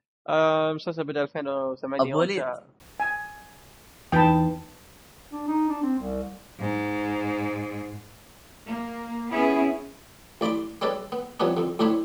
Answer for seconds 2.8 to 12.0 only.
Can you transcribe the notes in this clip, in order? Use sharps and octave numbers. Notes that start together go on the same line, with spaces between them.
G#5
E2 E3 D#4 B4 G5 A5 B5
D4
D#4
D4
C4
C2
G#2
A#3
B3 C#4 E4 G#4
A1 D5 B5 C6 D6
G3 G#3 C#4 A4 B4 D5
B3
C3 F3 G3 B3 C#4 D4
F2 D3
D2 A2 D4 C5 C#5 B5